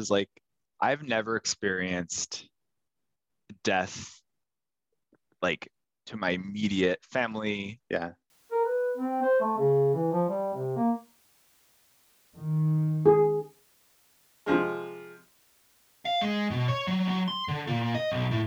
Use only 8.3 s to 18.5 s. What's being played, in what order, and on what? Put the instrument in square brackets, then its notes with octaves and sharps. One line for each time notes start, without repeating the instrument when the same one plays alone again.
[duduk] A#4
B4
C4
C5
A3
C#3
E3
F3
G3
C3
A#3
[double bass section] D#3
[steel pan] G#4
[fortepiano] C3 F3 G#3
[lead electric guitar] F5
G#3
B2
C#5
F#3
F#3
C6
D3
A#2
D#5
B1
A2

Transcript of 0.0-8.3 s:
is like I've never experienced death like to my immediate family yeah.